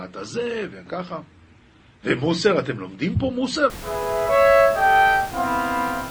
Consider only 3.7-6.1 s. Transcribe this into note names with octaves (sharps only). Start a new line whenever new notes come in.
G#4 B4 E5
C#5 E5
G4 A4 D#5 G5
B3 C4 E4 F5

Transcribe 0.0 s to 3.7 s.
אתה זה, וככה. ומוסר, אתם לומדים פה מוסר?